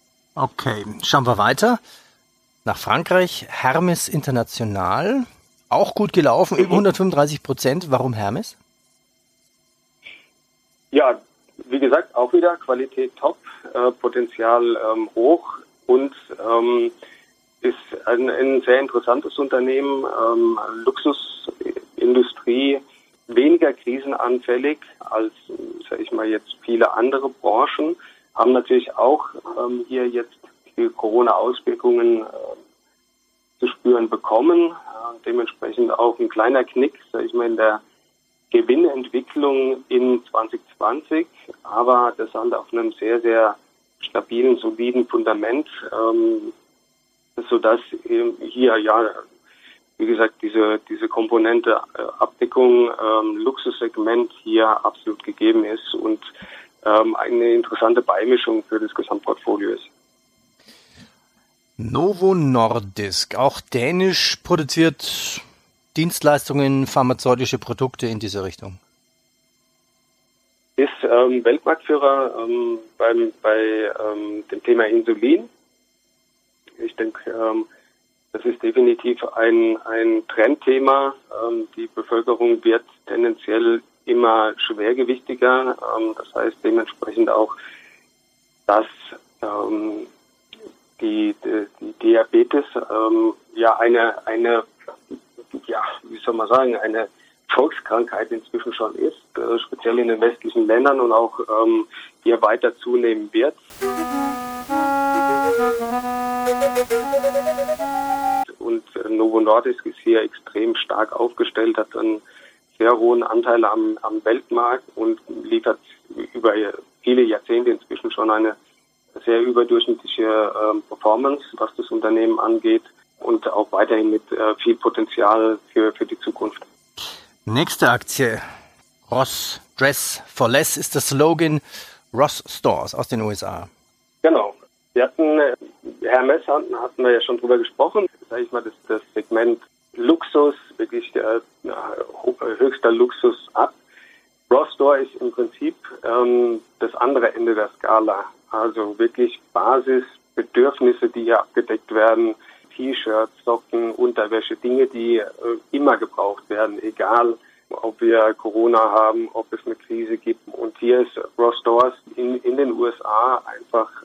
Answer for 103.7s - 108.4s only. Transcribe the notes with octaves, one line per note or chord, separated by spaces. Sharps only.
B3 G4
E4
C#4
C#4 D#4
E4
G#4
A#4
B3
A#3
B3
B3
B4
C#5
B4
B3 A#4
C#4
C#5
B3
C#5
C#5
D#5
C#5
D#5
C#4 E5
G5
G5
G5